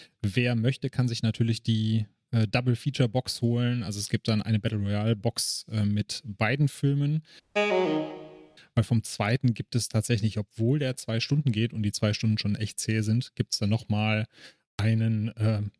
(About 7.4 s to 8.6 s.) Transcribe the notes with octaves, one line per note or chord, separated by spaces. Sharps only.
G#3
F#3
D#3